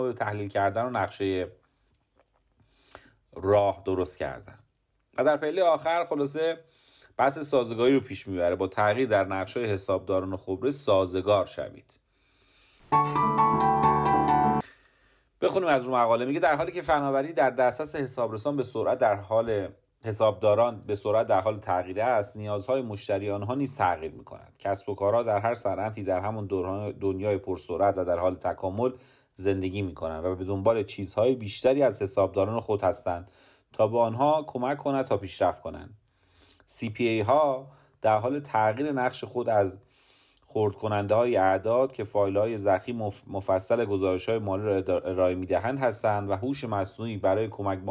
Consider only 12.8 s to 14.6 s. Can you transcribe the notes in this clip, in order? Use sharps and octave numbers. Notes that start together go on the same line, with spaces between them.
D3 A5 C#6
B5 D6
A3
A5 C#6
D2
G5 B5
D2 A5 C#6
G5 B5
D3
F#5 A5
A3